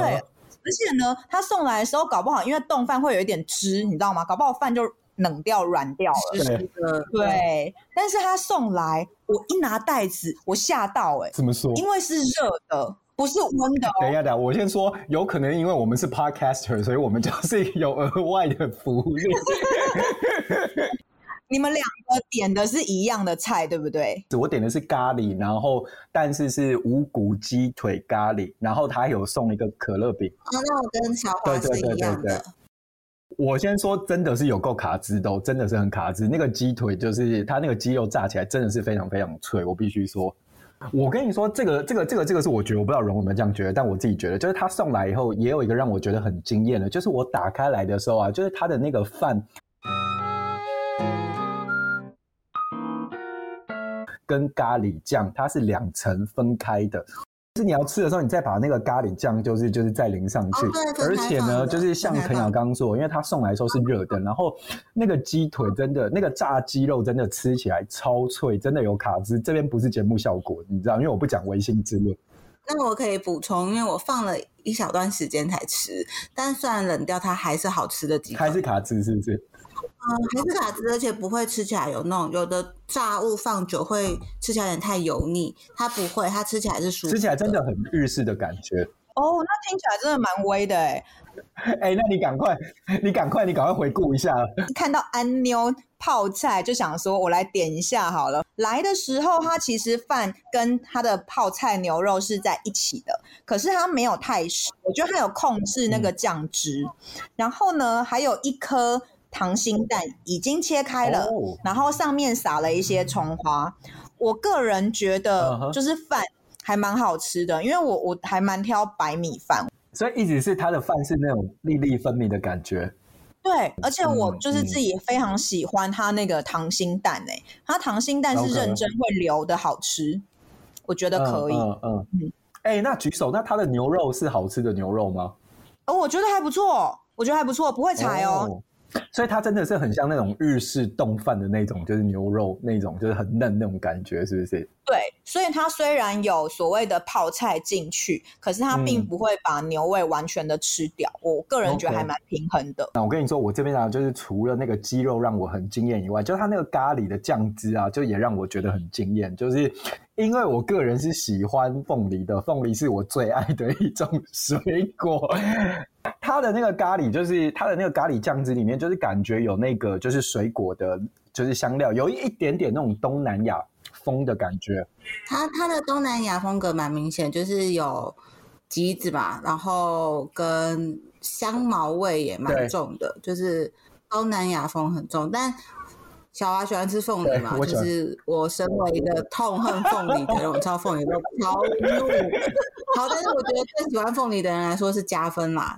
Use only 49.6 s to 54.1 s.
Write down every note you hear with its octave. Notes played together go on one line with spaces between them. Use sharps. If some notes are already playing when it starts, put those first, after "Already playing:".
G2 B2 D#6 E6
G#4
C#5
G#2 E3 F4
C3 G3 A#3 D#6
F6
D#6
E3 A#3 C#4 D#4
F4 F#4 A#4
A3 C#5 E5 F6